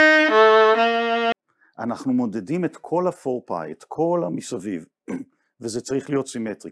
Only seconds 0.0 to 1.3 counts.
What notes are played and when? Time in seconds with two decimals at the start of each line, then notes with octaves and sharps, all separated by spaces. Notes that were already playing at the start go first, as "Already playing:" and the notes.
Already playing: D#4
0.31 A3
0.77 A#3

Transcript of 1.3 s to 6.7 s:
אנחנו מודדים את כל הפורפאי, את כל המסביב, וזה צריך להיות סימטרי.